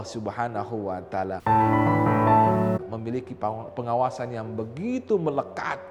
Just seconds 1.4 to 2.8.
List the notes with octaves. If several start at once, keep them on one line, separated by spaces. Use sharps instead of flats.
A2 A5
B5
D4
B5
E3 B5
A2
A3 A5
F#3